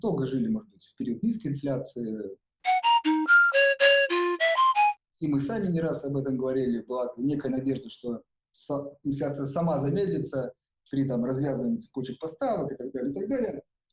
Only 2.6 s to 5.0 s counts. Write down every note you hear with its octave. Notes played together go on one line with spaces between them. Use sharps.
F#5
A#5
D#4
F6
C#5
C#5
F4
E5
C6
G#5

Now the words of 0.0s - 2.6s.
Долго жили, может быть, в период низкой инфляции,